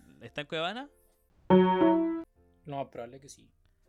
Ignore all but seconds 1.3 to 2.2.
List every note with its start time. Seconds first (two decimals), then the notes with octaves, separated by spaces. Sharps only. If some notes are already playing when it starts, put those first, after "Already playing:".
1.50 F#3
1.81 E4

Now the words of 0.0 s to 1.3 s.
¿Está en Cuevana?